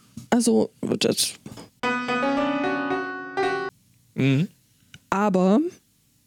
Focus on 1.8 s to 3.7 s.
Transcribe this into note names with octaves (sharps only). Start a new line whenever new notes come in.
B3
B3
C#4
D4
F#4
F#4
G4
F#4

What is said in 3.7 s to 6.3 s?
Mhm. aber